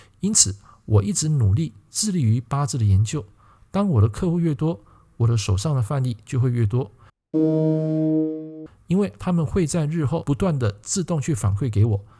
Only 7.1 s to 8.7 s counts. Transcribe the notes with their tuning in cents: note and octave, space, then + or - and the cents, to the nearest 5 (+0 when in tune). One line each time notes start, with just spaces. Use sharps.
D#3 +15